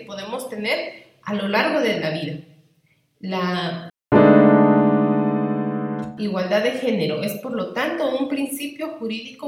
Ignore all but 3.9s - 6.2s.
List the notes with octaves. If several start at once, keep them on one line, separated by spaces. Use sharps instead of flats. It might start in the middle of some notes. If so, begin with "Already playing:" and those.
D3 G#3 A3 B3 D4 D#4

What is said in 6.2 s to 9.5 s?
igualdad de género es, por lo tanto, un principio jurídico